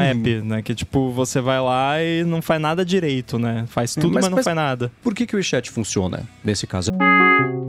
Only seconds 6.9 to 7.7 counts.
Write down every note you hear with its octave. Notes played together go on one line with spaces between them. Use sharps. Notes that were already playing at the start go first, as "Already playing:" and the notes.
Already playing: F#3
C#4 G#4
F#4
C3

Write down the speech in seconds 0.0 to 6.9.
app, né? Que tipo, você vai lá e não faz nada direito, né? Faz tudo, mas- mas, não mas- faz nada. Por que, que o WeChat funciona nesse caso?